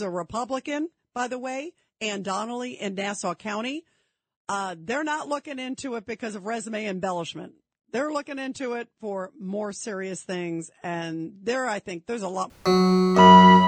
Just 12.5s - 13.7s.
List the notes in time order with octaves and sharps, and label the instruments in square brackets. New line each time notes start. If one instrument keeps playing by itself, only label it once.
[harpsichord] F#3
[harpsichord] F#2 [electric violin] B5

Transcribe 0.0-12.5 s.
are Republican, by the way, Anne Donnelly in Nassau County. Uh, they're not looking into it because of resume embellishment. They're looking into it for more serious things. And there, I think there's a lot